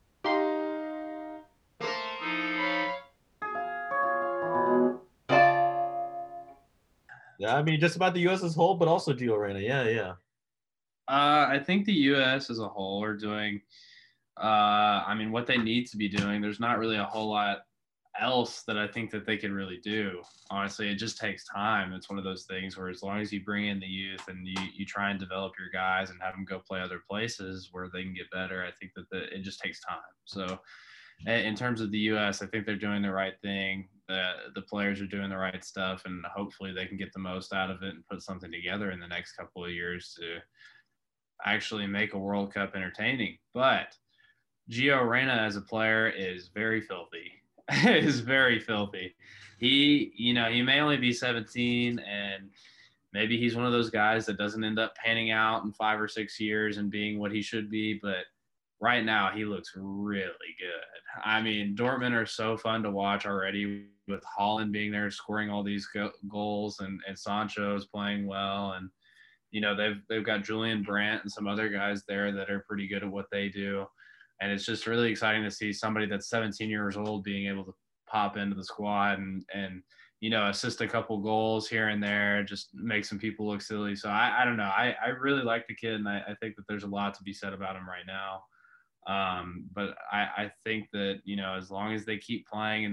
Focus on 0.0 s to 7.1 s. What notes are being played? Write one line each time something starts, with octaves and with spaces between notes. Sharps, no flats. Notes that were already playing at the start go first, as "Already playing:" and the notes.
D#4 G4 F5 A#5 C6
A3 A#3 A#4 C5
F3 D#4 E4 A4 A#5 D#6
C#5 F5 B5
G#4
F5
C#5
F4
F5
E3
B2
G#3
C#3 C4 F4 D5 A5